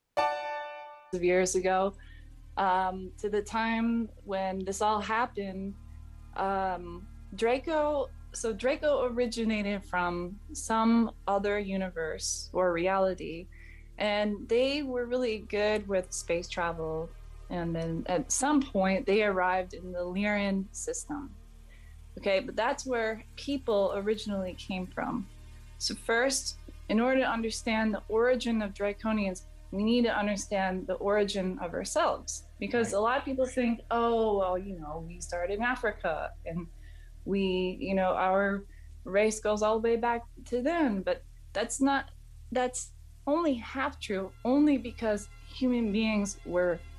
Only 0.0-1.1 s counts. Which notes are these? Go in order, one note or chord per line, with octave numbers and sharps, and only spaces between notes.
D5 F#5 A5